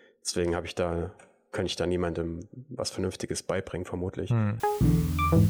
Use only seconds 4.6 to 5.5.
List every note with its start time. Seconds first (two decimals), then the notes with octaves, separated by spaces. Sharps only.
4.63 G#4
4.81 B1 E2 D3
5.19 D6
5.32 G#2 E3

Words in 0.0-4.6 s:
deswegen habe ich da, kann ich da niemandem was Vernünftiges beibringen, vermutlich. Mhm.